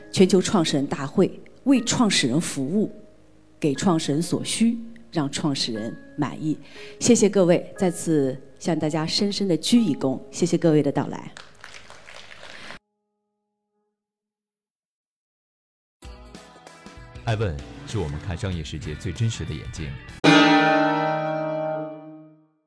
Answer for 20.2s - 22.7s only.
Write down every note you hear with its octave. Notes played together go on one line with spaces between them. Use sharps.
D#3 A3 D4